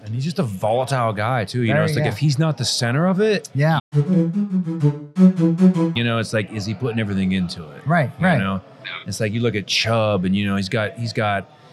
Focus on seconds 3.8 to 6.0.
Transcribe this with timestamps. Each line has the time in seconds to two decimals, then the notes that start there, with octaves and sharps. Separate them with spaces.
3.93 D3
4.06 F#3
4.13 E3
4.34 G#3
4.50 F#3
4.64 E3
4.80 D3
5.16 F#3
5.37 E3
5.58 F#3
5.74 E3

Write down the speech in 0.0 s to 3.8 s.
and he's just a volatile guy too. You know, it's like yeah. if he's not the center of it, Yeah.